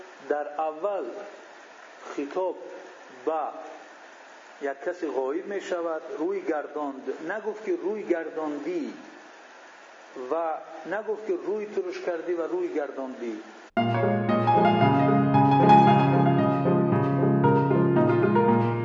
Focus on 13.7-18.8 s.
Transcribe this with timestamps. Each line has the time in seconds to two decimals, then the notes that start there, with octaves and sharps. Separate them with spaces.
13.77 A#2 F5
13.94 C#5
14.03 G#3
14.29 A#2 D#5
14.47 G#5
14.55 F3 G#3
14.65 F5
14.81 C#3 F5
14.99 D#5
15.08 G#3
15.34 C#3 G#5
15.51 G#5
15.60 F3 G#3
15.69 G#5
15.87 C#3 F5
15.99 G#5
16.13 F3 G#5
16.15 G#3
16.26 F5
16.38 C#3 D#5
16.65 F3 G#3
16.92 C#3
17.18 F3 G#3
17.44 C#3 A#4
17.70 G#3 F4
17.75 F3
17.96 A#2 D#4
18.09 F4
18.22 G#3 F4
18.35 A#4
18.48 A#2